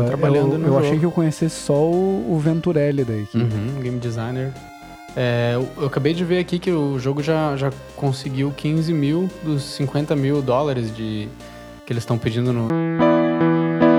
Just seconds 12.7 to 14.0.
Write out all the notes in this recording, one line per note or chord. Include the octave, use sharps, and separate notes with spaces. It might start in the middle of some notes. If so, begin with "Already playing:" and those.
Already playing: E3
B3 E4 D5
E3
B3 E4 D5